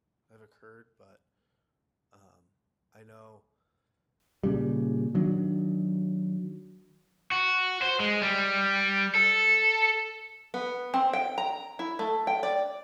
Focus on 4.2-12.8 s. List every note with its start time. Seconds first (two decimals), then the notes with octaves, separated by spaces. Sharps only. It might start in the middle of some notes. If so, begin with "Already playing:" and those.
4.44 A#2 C#3 G3
5.15 D#3 F#3 D4
7.32 F#4
7.82 C5
8.00 G#3
8.22 G3
9.15 A4
10.54 B3
10.94 C4
11.13 G5
11.38 A#5
11.79 E4
11.99 A3
12.27 G5
12.43 D5